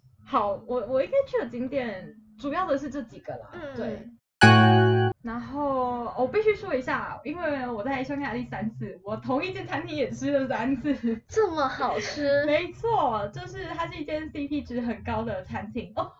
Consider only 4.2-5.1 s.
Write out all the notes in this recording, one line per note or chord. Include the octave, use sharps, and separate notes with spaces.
A2 F#4 G5 G#5 F#6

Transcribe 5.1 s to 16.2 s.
然后我必须说一下，因为我在匈牙利三次，我同一间餐厅也吃了三次。这么好吃？没错，就是它是一间 CP 值很高的餐厅哦。